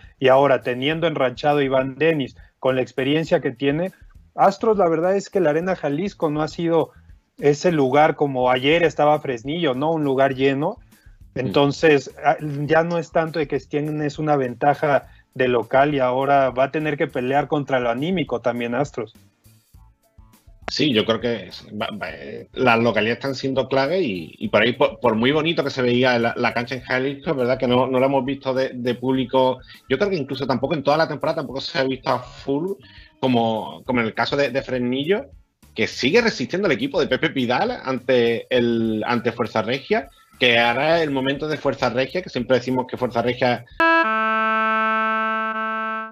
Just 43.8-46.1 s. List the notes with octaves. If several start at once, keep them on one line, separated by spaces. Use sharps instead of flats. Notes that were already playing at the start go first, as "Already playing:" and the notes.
Already playing: E4
A3
A3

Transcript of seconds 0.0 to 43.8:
Y ahora, teniendo enranchado Iván Denis, con la experiencia que tiene, Astros, la verdad es que la Arena Jalisco no ha sido ese lugar como ayer estaba Fresnillo, ¿no? Un lugar lleno. Entonces, ah, ya no es tanto de que tienes una ventaja de local y ahora va a tener que pelear contra lo anímico también Astros. Sí, yo creo que las localidades están siendo clave y, por ahí, por, muy bonito que se veía la, cancha en Jalisco, es verdad que no, no lo hemos visto de, público. Yo creo que incluso tampoco en toda la temporada tampoco se ha visto a full, como, como en el caso de, Fresnillo, que sigue resistiendo el equipo de Pepe Pidal ante, el, ante Fuerza Regia, que ahora el momento de Fuerza Regia, que siempre decimos que Fuerza Regia